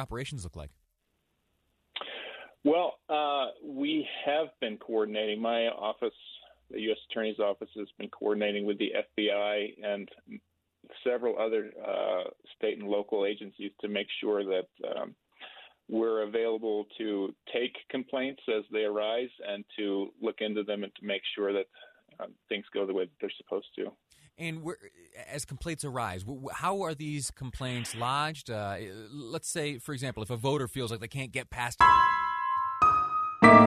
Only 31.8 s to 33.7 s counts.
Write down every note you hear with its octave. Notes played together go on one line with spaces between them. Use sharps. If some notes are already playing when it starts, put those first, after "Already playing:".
B5 C6 E6 G#6
D#6
A2 A#3 D#4 E5 D6 B6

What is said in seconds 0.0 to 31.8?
operations look like? Well, uh, we have been coordinating. My office, the U.S. Attorney's Office, has been coordinating with the FBI and several other uh, state and local agencies to make sure that um, we're available to take complaints as they arise and to look into them and to make sure that uh, things go the way that they're supposed to. And as complaints arise, how are these complaints lodged? Uh, let's say, for example, if a voter feels like they can't get past